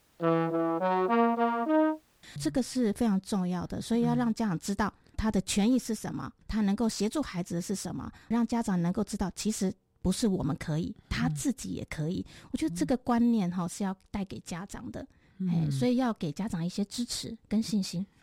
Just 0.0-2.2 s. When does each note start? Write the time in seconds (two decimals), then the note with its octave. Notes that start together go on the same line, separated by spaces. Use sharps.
0.21 E3
0.50 E3
0.80 F#3
1.08 A#3
1.37 A#3
1.67 D#4